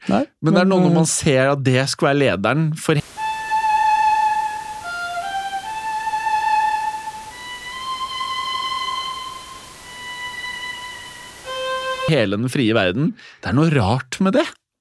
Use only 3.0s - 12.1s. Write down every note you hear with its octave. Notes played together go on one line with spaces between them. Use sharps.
A5
F5
G5
A5
B5
C6
B5
C5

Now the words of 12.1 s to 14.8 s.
hele den frie verden. Det er noe rart med det.